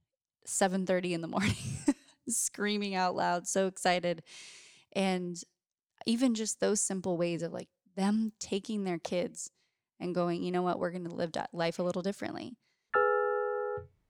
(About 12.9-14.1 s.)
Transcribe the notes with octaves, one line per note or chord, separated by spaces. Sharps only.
G#4 B4 G#5 E6 F6 A6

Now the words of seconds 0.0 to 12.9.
7:30 in the morning, screaming out loud, so excited. And even just those simple ways of like them taking their kids and going, you know what, we're going to live life a little differently.